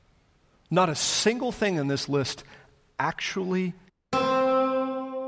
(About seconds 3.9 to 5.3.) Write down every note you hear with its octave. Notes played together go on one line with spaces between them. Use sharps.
C4